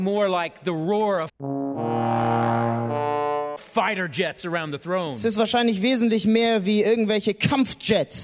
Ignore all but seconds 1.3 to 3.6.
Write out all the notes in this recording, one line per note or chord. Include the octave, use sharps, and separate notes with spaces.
C#3
A#2 D#3
D3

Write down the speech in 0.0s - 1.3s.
more like the roar of